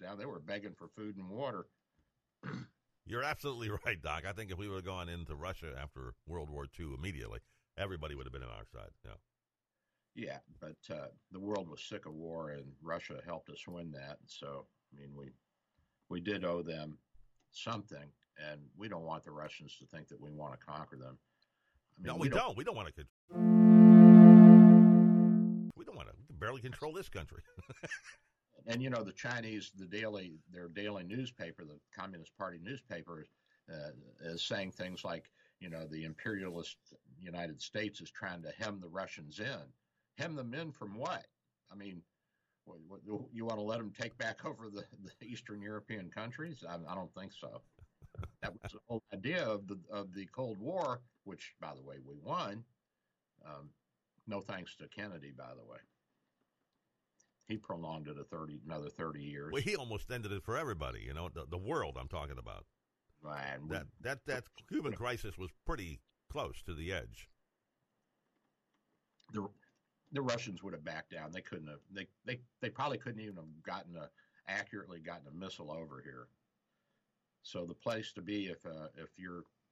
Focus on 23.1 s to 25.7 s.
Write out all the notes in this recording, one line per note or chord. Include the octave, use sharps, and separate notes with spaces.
F3 A3